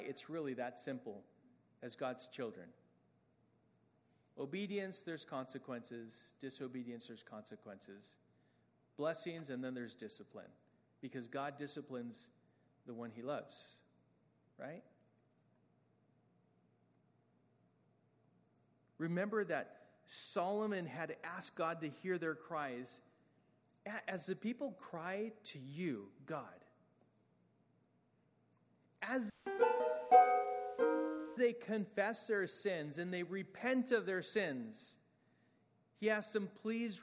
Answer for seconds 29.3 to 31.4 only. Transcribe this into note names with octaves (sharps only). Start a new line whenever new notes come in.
G4
A#4 B4 A5
D#5
G#4 B4 C5 F#5
D#4 A#4 C5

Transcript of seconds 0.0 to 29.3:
it's really that simple as God's children. Obedience, there's consequences. Disobedience, there's consequences. Blessings, and then there's discipline. Because God disciplines the one he loves, right? Remember that Solomon had asked God to hear their cries as the people cry to you, God, as